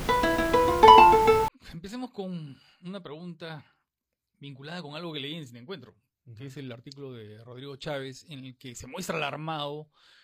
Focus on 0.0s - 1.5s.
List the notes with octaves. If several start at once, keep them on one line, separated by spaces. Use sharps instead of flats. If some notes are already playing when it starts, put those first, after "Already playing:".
B4
E4
E4
B4
F4
A4 B5
F4 A5
A4
A4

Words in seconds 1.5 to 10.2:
empecemos con una pregunta vinculada con algo que leí en Cine Encuentro, que es el artículo de Rodrigo Chávez en el que se muestra alarmado